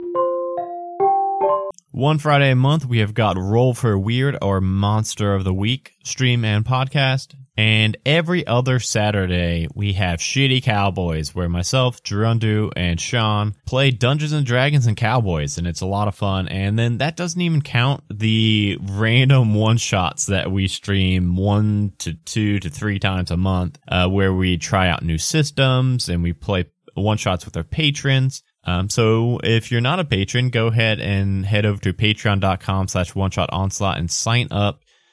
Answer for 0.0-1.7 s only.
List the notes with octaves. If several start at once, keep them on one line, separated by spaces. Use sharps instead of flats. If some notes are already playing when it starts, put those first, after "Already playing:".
Already playing: F4
C5 C6
F5
G4 G5
G4 D5 A5
C6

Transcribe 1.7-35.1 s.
One Friday a month, we have got Roll for Weird or Monster of the Week stream and podcast. And every other Saturday, we have Shitty Cowboys, where myself, Gerundu, and Sean play Dungeons and Dragons and Cowboys, and it's a lot of fun. And then that doesn't even count the random one shots that we stream one to two to three times a month, uh, where we try out new systems and we play one shots with our patrons. Um, so if you're not a patron, go ahead and head over to patreon.com slash one shot onslaught and sign up